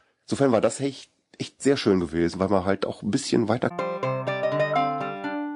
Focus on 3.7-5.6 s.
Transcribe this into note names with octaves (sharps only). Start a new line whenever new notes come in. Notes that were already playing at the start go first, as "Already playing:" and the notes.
Already playing: F3
G3 C5
C3 C5
G3 D5
D#5
D3
D#5
C4 F5
G3
D4